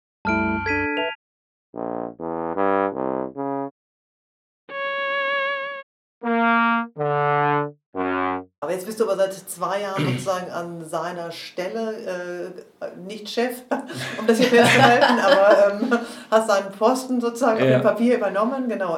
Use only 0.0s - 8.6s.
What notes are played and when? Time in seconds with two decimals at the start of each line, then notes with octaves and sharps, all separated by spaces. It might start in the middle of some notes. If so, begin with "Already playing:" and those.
0.25 C2 F#2 G3 A3 E4 A5 F6 D7
0.66 D4 A4 G#6 B6 D#7
0.97 B4 E5 A5 F7
1.75 A#1
2.19 E2
2.56 G2
2.93 C2
3.36 C#3
4.72 C#5
6.24 A#3
6.97 D3
7.95 F#2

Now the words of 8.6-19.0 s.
aber jetzt bist du aber seit zwei Jahren sozusagen an seiner Stelle, äh, nicht Chef, um das hier festzuhalten, aber ähm, hast seinen Posten sozusagen ja. auf dem Papier übernommen. Genau.